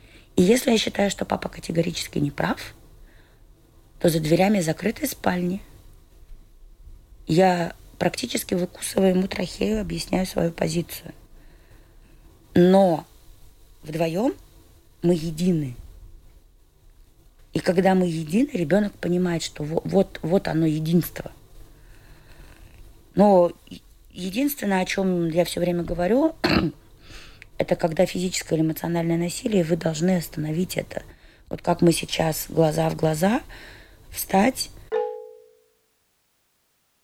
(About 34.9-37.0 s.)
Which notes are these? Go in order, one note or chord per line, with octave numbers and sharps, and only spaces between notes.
A4 B4 G#5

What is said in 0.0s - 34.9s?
И если я считаю, что папа категорически не прав, то за дверями закрытой спальни я практически выкусываю ему трахею, объясняю свою позицию. Но вдвоем мы едины. И когда мы едины, ребенок понимает, что вот, вот оно единство. Но единственное, о чем я все время говорю, это когда физическое или эмоциональное насилие, вы должны остановить это. Вот как мы сейчас глаза в глаза, встать,